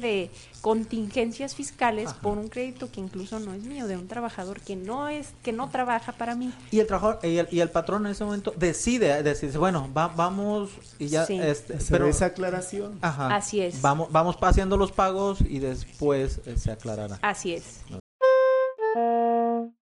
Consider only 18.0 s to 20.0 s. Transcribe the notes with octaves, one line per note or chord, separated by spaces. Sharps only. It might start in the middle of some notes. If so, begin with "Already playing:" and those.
C5
A4
A#3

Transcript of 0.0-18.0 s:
de contingencias fiscales por un crédito que incluso no es mío, de un trabajador que no es, que no trabaja para mí. Y el trabajador, y el, y el patrón en ese momento decide, decide bueno, vamos y ya, este, pero esa aclaración. Así es. Vamos, vamos haciendo los pagos y después eh, se aclarará. Así es.